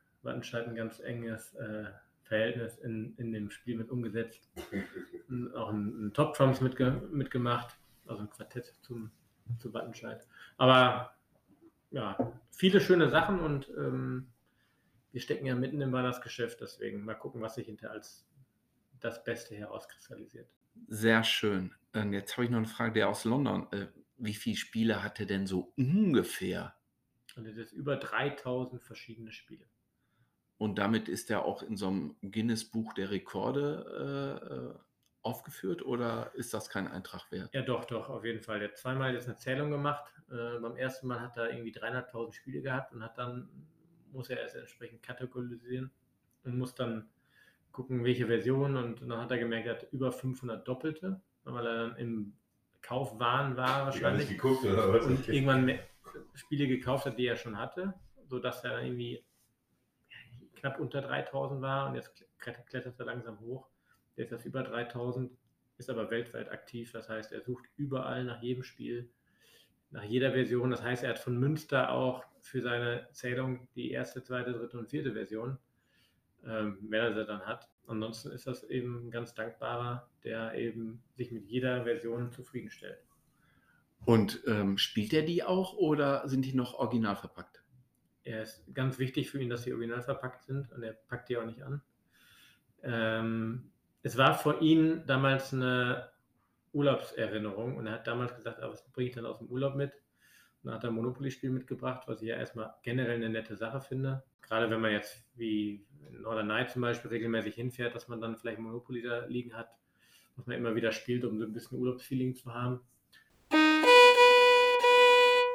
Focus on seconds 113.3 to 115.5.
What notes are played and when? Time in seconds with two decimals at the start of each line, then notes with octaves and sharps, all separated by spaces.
113.53 D#4
113.85 B4
114.17 B4
114.80 B4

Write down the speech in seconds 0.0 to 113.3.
Wattenscheid ein ganz enges äh, Verhältnis in, in dem Spiel mit umgesetzt. auch ein, ein Top Trumps mitge mitgemacht, also ein Quartett zum, zu Wattenscheid. Aber ja, viele schöne Sachen und ähm, wir stecken ja mitten im Weihnachtsgeschäft, deswegen mal gucken, was sich hinterher als das Beste herauskristallisiert. Sehr schön. Und jetzt habe ich noch eine Frage, der aus London. Äh, wie viele Spiele hat er denn so ungefähr? Und das ist über 3000 verschiedene Spiele. Und damit ist er auch in so einem Guinness-Buch der Rekorde äh, aufgeführt oder ist das kein Eintrag wert? Ja, doch, doch, auf jeden Fall. Er hat zweimal jetzt eine Zählung gemacht. Äh, beim ersten Mal hat er irgendwie 300.000 Spiele gehabt und hat dann, muss er erst entsprechend kategorisieren und muss dann gucken, welche Version. Und dann hat er gemerkt, er hat über 500 Doppelte, weil er dann im Kaufwahn war wahrscheinlich. Geguckt, oder was? Und irgendwann Spiele gekauft hat, die er schon hatte, sodass er dann irgendwie knapp unter 3000 war und jetzt klettert er langsam hoch. Der ist jetzt über 3000, ist aber weltweit aktiv. Das heißt, er sucht überall nach jedem Spiel, nach jeder Version. Das heißt, er hat von Münster auch für seine Zählung die erste, zweite, dritte und vierte Version, ähm, wenn er sie dann hat. Ansonsten ist das eben ein ganz dankbarer, der eben sich mit jeder Version zufriedenstellt. Und ähm, spielt er die auch oder sind die noch original verpackt? Er ist ganz wichtig für ihn, dass sie original verpackt sind und er packt die auch nicht an. Ähm, es war für ihn damals eine Urlaubserinnerung und er hat damals gesagt, ah, was bringe ich dann aus dem Urlaub mit? Und hat ein Monopoly-Spiel mitgebracht, was ich ja erstmal generell eine nette Sache finde. Gerade wenn man jetzt wie in Northern Night zum Beispiel regelmäßig hinfährt, dass man dann vielleicht Monopoly da liegen hat, was man immer wieder spielt, um so ein bisschen Urlaubsfeeling zu haben